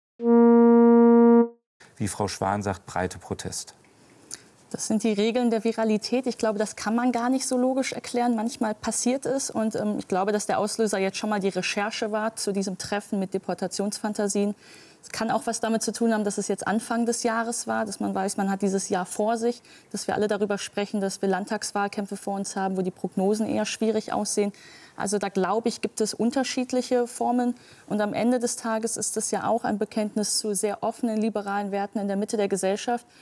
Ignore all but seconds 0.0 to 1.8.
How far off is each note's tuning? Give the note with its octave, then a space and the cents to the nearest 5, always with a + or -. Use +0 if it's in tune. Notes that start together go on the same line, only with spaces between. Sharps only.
A#3 +10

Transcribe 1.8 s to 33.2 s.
wie Frau Schwan sagt, breite Protest? Das sind die Regeln der Viralität. Ich glaube, das kann man gar nicht so logisch erklären. Manchmal passiert es. Und ähm, ich glaube, dass der Auslöser jetzt schon mal die Recherche war zu diesem Treffen mit Deportationsfantasien. Es kann auch was damit zu tun haben, dass es jetzt Anfang des Jahres war, dass man weiß, man hat dieses Jahr vor sich, dass wir alle darüber sprechen, dass wir Landtagswahlkämpfe vor uns haben, wo die Prognosen eher schwierig aussehen. Also da glaube ich, gibt es unterschiedliche Formen. Und am Ende des Tages ist das ja auch ein Bekenntnis zu sehr offenen liberalen Werten in der Mitte der Gesellschaft.